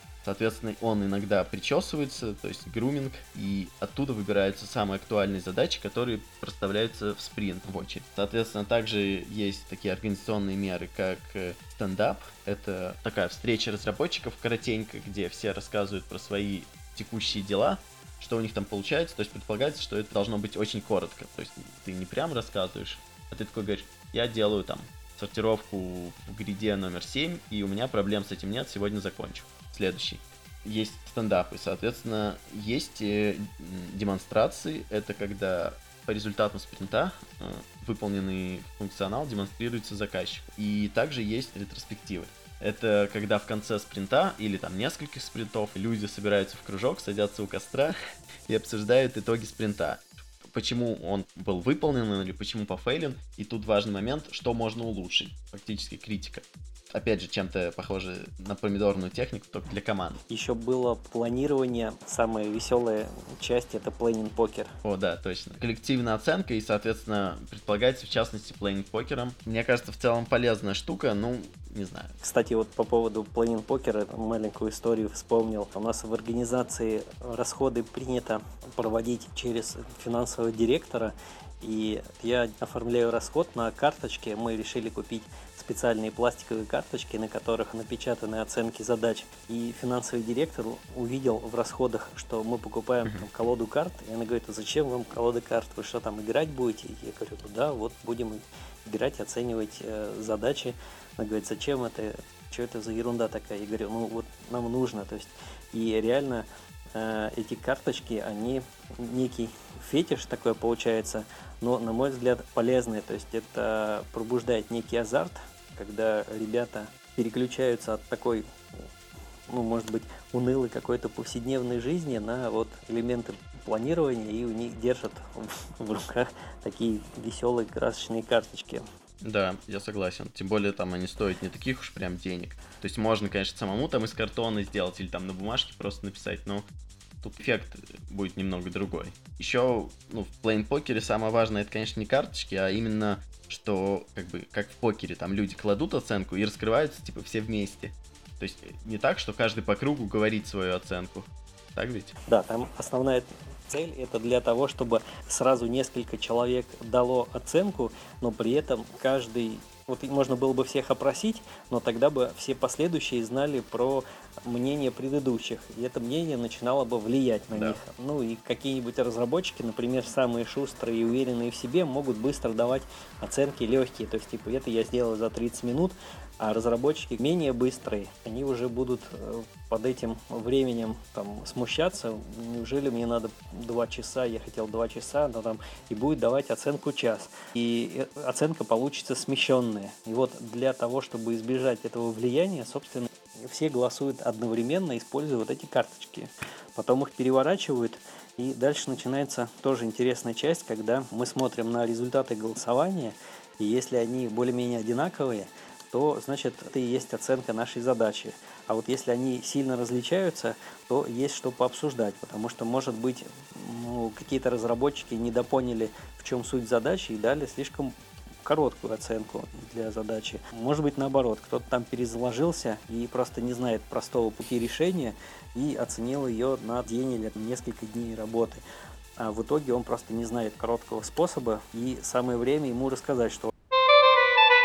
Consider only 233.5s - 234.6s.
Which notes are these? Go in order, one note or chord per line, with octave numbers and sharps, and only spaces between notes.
C5
D5
C5
B4
A5
B4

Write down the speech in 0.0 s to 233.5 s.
Соответственно, он иногда причесывается, то есть груминг, и оттуда выбираются самые актуальные задачи, которые проставляются в спринт в очередь. Соответственно, также есть такие организационные меры, как э, стендап. Это такая встреча разработчиков коротенько, где все рассказывают про свои текущие дела, что у них там получается. То есть предполагается, что это должно быть очень коротко. То есть ты не прям рассказываешь, а ты такой говоришь, я делаю там сортировку в гриде номер 7, и у меня проблем с этим нет, сегодня закончу. Следующий. Есть стендапы, соответственно, есть э, демонстрации. Это когда по результатам спринта э, выполненный функционал демонстрируется заказчику. И также есть ретроспективы. Это когда в конце спринта или там нескольких спринтов люди собираются в кружок, садятся у костра и обсуждают итоги спринта. Почему он был выполнен или почему пофейлен. И тут важный момент, что можно улучшить. Фактически критика опять же, чем-то похоже на помидорную технику, только для команд. Еще было планирование, самая веселая часть это плейнинг покер. О, да, точно. Коллективная оценка и, соответственно, предполагается в частности плейнинг покером. Мне кажется, в целом полезная штука, ну, не знаю. Кстати, вот по поводу плейнинг покера маленькую историю вспомнил. У нас в организации расходы принято проводить через финансового директора, и я оформляю расход на карточке. Мы решили купить специальные пластиковые карточки, на которых напечатаны оценки задач. И финансовый директор увидел в расходах, что мы покупаем там, колоду карт. И она говорит, а зачем вам колода карт? Вы что там, играть будете? Я говорю, ну да, вот будем играть, оценивать э, задачи. Она говорит, зачем это? что это за ерунда такая? Я говорю, ну вот нам нужно, то есть, и реально э, эти карточки, они некий фетиш такой получается, но, на мой взгляд, полезный, то есть это пробуждает некий азарт, когда ребята переключаются от такой ну, может быть, унылой какой-то повседневной жизни на вот элементы планирования, и у них держат в руках такие веселые красочные карточки. Да, я согласен. Тем более там они стоят не таких уж прям денег. То есть можно, конечно, самому там из картона сделать или там на бумажке просто написать, но тут эффект будет немного другой. Еще, ну, в плейн покере самое важное это, конечно, не карточки, а именно, что, как бы, как в покере, там люди кладут оценку и раскрываются, типа, все вместе. То есть не так, что каждый по кругу говорит свою оценку. Так ведь? Да, там основная цель это для того, чтобы сразу несколько человек дало оценку, но при этом каждый вот можно было бы всех опросить, но тогда бы все последующие знали про мнение предыдущих, и это мнение начинало бы влиять на да. них. Ну и какие-нибудь разработчики, например, самые шустрые и уверенные в себе, могут быстро давать оценки легкие, то есть типа это я сделал за 30 минут, а разработчики менее быстрые, они уже будут э, под этим временем там смущаться, неужели мне надо 2 часа, я хотел 2 часа, но там и будет давать оценку час. И э, оценка получится смещенная. И вот для того, чтобы избежать этого влияния, собственно, все голосуют одновременно, используя вот эти карточки. Потом их переворачивают, и дальше начинается тоже интересная часть, когда мы смотрим на результаты голосования, и если они более-менее одинаковые– то значит это и есть оценка нашей задачи. А вот если они сильно различаются, то есть что пообсуждать, потому что, может быть, ну, какие-то разработчики недопоняли, в чем суть задачи и дали слишком короткую оценку для задачи. Может быть, наоборот, кто-то там перезаложился и просто не знает простого пути решения и оценил ее на день или несколько дней работы. А в итоге он просто не знает короткого способа, и самое время ему рассказать, что